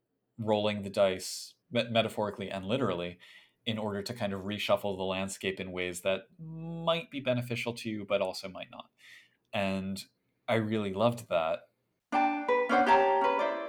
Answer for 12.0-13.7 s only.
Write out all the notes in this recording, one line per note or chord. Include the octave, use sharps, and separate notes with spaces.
D4 G5 A5
B4
C#4 D4 C5 F#5
G4 C#5 A5 A#5
C#4 B4
E4 C5 D5